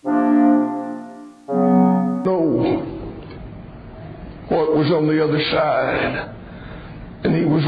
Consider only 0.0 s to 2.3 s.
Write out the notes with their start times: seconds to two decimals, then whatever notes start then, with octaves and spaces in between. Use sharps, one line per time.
0.04 C3 F3 A#3 D4
1.49 C#3 F#3 B3